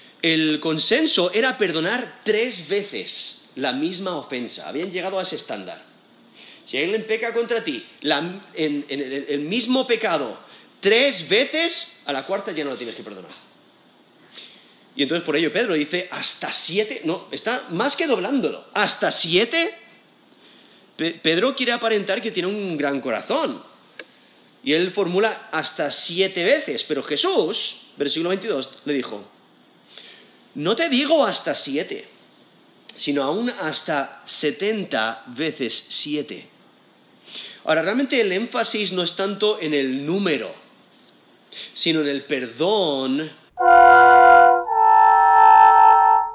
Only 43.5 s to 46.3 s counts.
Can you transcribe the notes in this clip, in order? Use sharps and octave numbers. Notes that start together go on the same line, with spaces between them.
F4 B4 F5 F#5
A4 G5 A5 A#5